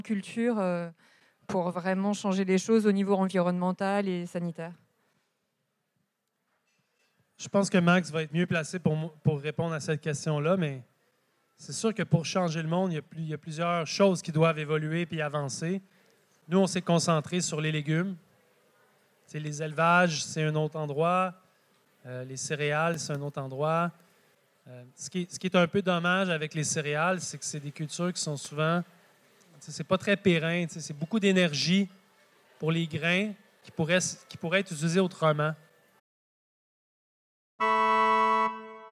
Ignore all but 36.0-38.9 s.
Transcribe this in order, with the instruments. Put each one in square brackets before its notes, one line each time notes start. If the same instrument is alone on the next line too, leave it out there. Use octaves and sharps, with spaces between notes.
[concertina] A3 B5 C#6 E6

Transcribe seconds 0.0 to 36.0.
culture euh, pour vraiment changer les choses au niveau environnemental et sanitaire Je pense que Max va être mieux placé pour, pour répondre à cette question-là, mais c'est sûr que pour changer le monde, il y, a, plusieurs choses qui doivent évoluer puis avancer. Nous, on s'est concentré sur les légumes. les élevages, c'est un autre endroit. Euh, les céréales, c'est un autre endroit. Euh, ce, qui est, un peu dommage avec les céréales, c'est que c'est des cultures qui sont souvent. C'est pas très périn. C'est beaucoup d'énergie pour les grains qui pourraient, qui être utilisés autrement.